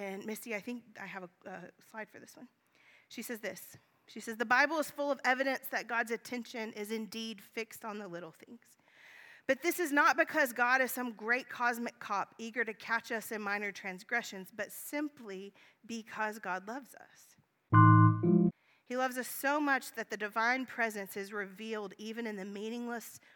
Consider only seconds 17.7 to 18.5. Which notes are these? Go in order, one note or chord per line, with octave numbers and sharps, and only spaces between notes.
A2 E3 D#4 C6 D6 F#6
F3 G3 G#3 E4 F4